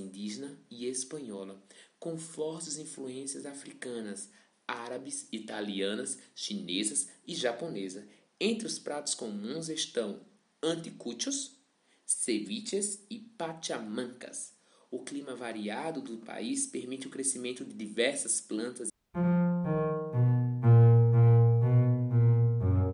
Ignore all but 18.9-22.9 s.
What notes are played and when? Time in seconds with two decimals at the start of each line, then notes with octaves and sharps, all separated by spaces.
19.15 F3
19.65 D#3
20.13 B2
20.63 A#2
21.13 A#2
21.62 B2
22.11 A#2
22.61 F#2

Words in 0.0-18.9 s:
indígena e espanhola, com fortes influências africanas, árabes, italianas, chinesas e japonesas, entre os pratos comuns estão anticuchos, ceviches e pachamancas. O clima variado do país permite o crescimento de diversas plantas